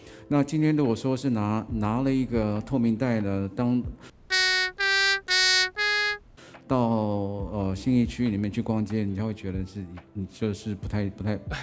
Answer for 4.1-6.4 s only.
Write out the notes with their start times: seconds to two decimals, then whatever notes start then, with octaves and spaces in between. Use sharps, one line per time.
4.32 F#4
4.80 G4
5.29 F#4
5.78 G#4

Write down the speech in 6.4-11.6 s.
到呃信义区里面去逛街，你就会觉得是你就是不太不太